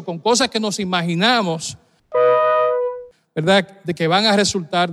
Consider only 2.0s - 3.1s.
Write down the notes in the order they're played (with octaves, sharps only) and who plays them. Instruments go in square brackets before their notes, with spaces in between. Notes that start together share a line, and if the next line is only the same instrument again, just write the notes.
[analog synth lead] B4 [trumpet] D#5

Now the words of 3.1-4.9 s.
¿verdad? De que van a resultar